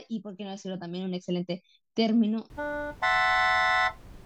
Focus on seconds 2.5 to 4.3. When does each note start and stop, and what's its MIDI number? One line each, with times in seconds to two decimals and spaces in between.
2.57 2.90 62
3.02 3.87 76
3.02 3.87 78
3.02 3.87 81
3.02 3.87 84